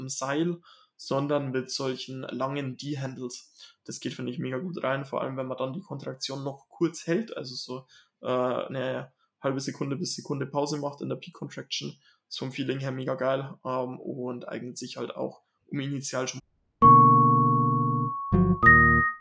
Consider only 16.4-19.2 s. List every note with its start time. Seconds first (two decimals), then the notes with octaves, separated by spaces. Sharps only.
16.82 B2 D3 A#3 C#6
18.32 G1 F3 F#3
18.63 D#2 A#2 D#6 A#6